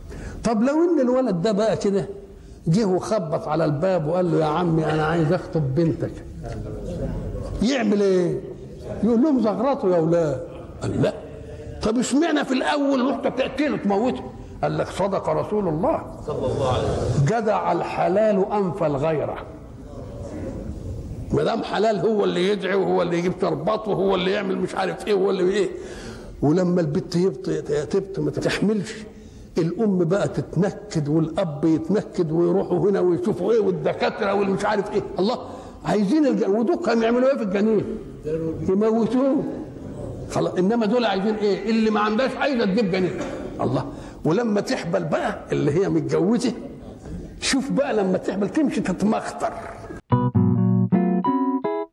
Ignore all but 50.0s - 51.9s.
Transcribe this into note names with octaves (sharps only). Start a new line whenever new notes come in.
C2 B2 B4
G#2 B2 F#3
A#2 F#3
F#3 A3 B3 D4 F4
C4 C#4 F#4 B5
E4 G#4